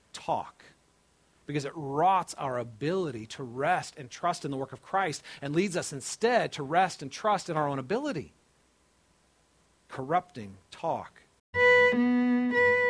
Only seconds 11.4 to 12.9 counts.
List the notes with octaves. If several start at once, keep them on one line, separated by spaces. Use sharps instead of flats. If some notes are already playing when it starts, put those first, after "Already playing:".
B4
B3
B4